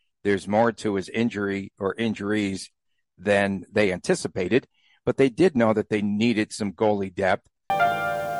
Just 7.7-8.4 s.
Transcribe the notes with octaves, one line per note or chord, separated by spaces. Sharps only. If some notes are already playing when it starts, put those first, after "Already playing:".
Already playing: D5 G5
F5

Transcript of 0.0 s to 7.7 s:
there's more to his injury or injuries than they anticipated. But they did know that they needed some goalie depth.